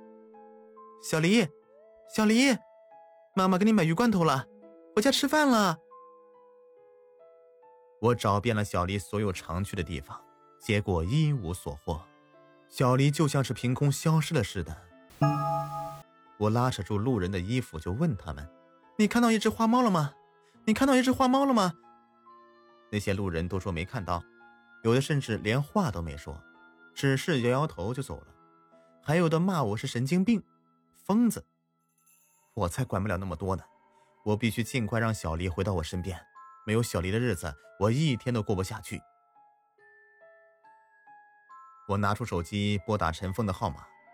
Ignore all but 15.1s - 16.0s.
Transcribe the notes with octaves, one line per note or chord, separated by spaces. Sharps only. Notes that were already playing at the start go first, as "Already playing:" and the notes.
D3 E5 G#5 D#6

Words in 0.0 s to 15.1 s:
小黎，小黎，妈妈给你买鱼罐头了。回家吃饭了。我找遍了小黎所有常去的地方，结果一无所获。小黎就像是凭空消失了似的。